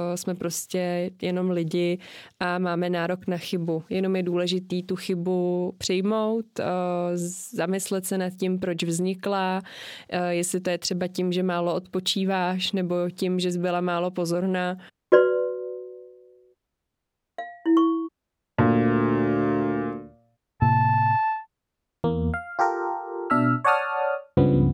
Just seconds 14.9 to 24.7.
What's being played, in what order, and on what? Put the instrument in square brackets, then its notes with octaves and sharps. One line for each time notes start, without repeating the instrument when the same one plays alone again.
[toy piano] F#4 B4 D5 C6
F5
E4
C#6
[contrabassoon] D2 [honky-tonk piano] A#2
[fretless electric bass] A2 C3 A#3 [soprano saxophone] A5
[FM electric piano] E2 A#3
F5
F4 G4 A4 A#4
B2 D4 E5 E6 F6
C#5 D5 F#5 A5 D#6 F6
C#2 G2 C#3 F3 G3 B3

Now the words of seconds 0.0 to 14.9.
jsme prostě jenom lidi a máme nárok na chybu. Jenom je důležitý tu chybu přijmout, uh, zamyslet se nad tím, proč vznikla, jestli to je třeba tím, že málo odpočíváš, nebo tím, že jsi byla málo pozorná